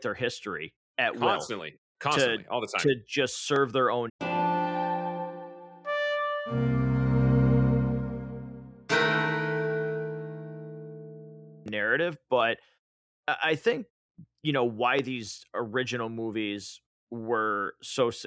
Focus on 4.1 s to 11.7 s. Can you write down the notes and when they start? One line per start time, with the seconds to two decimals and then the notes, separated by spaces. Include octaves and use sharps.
4.21 F3 D4 B4 G5 A5
5.87 D5
6.48 C2 A#3
8.89 D#3 A3 E4 A#4 B4 G5